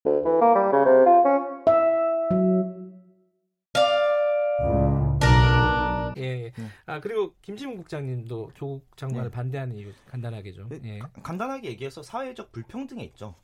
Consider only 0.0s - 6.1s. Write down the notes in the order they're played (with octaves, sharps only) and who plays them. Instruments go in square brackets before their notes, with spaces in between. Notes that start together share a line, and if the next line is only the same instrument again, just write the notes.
[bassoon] D2
E3
A#3
G3
C#3
C3
F4
C#4
[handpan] E5
F#3
[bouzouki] D5 F5
[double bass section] C#2 A2
[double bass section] B1 [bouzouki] D4 A#4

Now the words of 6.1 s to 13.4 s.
예. 네. 아 그리고 김지문 국장님도 조국 장관을 네. 반대하는 이유 간단하게 좀. 예. 간단하게 얘기해서 사회적 불평등에 있죠.